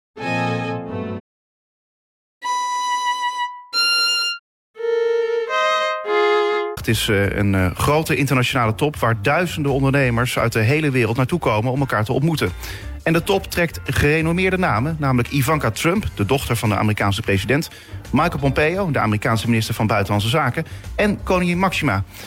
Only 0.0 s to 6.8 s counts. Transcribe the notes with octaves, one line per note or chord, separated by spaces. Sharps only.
A#2 F3 C4 A4 D#5 G#5
G2 F#3 A3 B3
B5
F6
A4 A#4
C5 D#5
F4 G#4